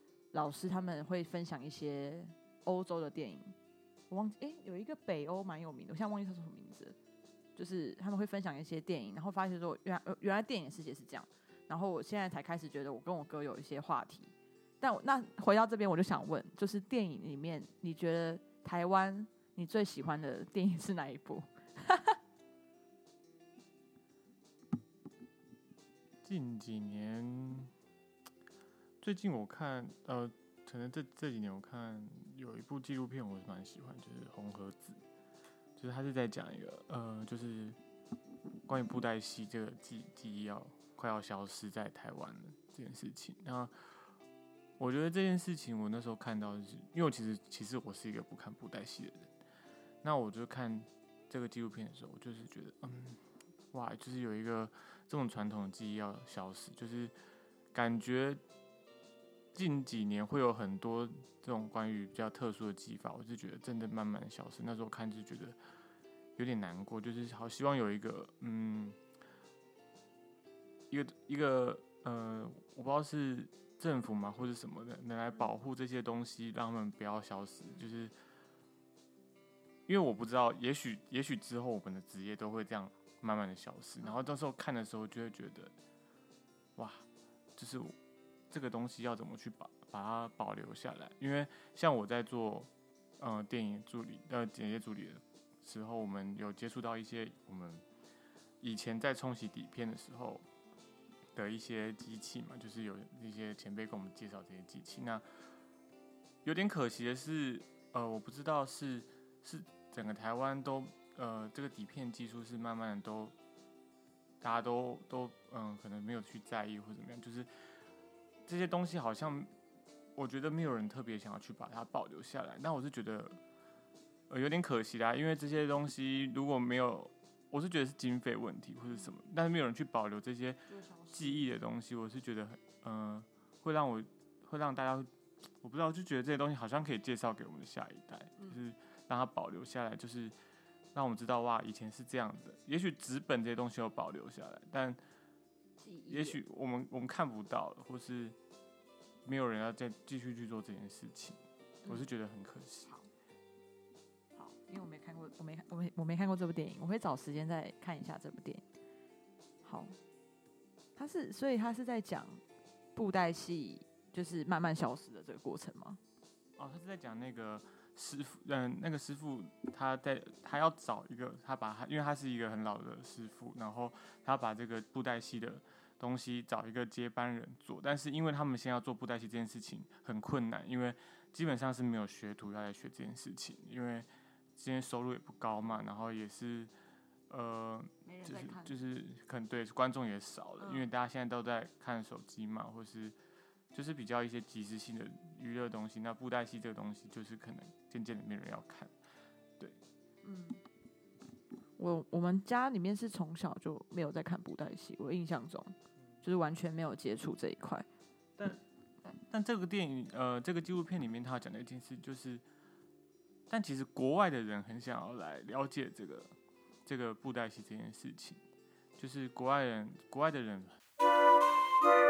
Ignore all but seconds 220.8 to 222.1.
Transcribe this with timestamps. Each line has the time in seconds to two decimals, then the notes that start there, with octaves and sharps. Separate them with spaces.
220.99 D4 F4 B4 D5 B5
221.41 C6
221.82 D4 F4 B4 D5 D#6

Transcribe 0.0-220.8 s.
老师他们会分享一些欧洲的电影，我忘记诶，有一个北欧蛮有名的，我现在忘记叫什么名字，就是他们会分享一些电影，然后发现说原原来电影世界是这样，然后我现在才开始觉得我跟我哥有一些话题。但那回到这边，我就想问，就是电影里面，你觉得台湾你最喜欢的电影是哪一部？近几年，最近我看，呃，可能这这几年我看有一部纪录片，我是蛮喜欢，就是《红盒子》，就是他是在讲一个，呃，就是关于布袋戏这个记记忆要快要消失在台湾的这件事情。那我觉得这件事情，我那时候看到，就是因为我其实其实我是一个不看布袋戏的人，那我就看这个纪录片的时候，我就是觉得，嗯，哇，就是有一个这种传统的记忆要消失，就是感觉近几年会有很多这种关于比较特殊的技法，我就觉得真的慢慢的消失。那时候看就觉得有点难过，就是好希望有一个，嗯，一个一个，呃，我不知道是政府嘛或者什么的，能来保护这些东西，让他们不要消失，就是。因为我不知道，也许也许之后我们的职业都会这样慢慢的消失，然后到时候看的时候就会觉得，哇，就是这个东西要怎么去把把它保留下来？因为像我在做嗯电影助理呃剪接助理时候，我们有接触到一些我们以前在冲洗底片的时候的一些机器嘛，就是有一些前辈跟我们介绍这些机器。那有点可惜的是，呃，我不知道是。是整个台湾都呃，这个底片技术是慢慢的都，大家都都嗯，可能没有去在意或怎么样，就是这些东西好像我觉得没有人特别想要去把它保留下来。那我是觉得呃有点可惜啦，因为这些东西如果没有，我是觉得是经费问题或者什么，但是没有人去保留这些记忆的东西，我是觉得很嗯，会让我会让大家我不知道，就觉得这些东西好像可以介绍给我们的下一代，就是。让它保留下来，就是让我们知道哇，以前是这样的。也许纸本这些东西有保留下来，但也许我们我们看不到了，或是没有人要再继续去做这件事情，我是觉得很可惜。因为我没看过，我没看我没我没看过这部电影，我会找时间再看一下这部电影。好，他是所以他是在讲布袋戏就是慢慢消失的这个过程吗？哦，他是在讲那个。师傅，嗯，那个师傅他在，他要找一个，他把他，因为他是一个很老的师傅，然后他把这个布袋戏的东西找一个接班人做，但是因为他们先要做布袋戏这件事情很困难，因为基本上是没有学徒要来学这件事情，因为今天收入也不高嘛，然后也是，呃，就是就是可能对观众也少了，因为大家现在都在看手机嘛，或是。就是比较一些即时性的娱乐东西，那布袋戏这个东西就是可能渐渐的没人要看，对，嗯，我我们家里面是从小就没有在看布袋戏，我印象中就是完全没有接触这一块。但但这个电影呃这个纪录片里面他讲的一件事就是，但其实国外的人很想要来了解这个这个布袋戏这件事情，就是国外人国外的人。